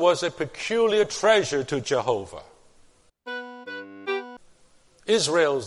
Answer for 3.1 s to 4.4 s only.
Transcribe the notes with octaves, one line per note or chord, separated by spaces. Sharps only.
B3 B4
G2 B4
B3 G4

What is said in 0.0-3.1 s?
was a peculiar treasure to Jehovah.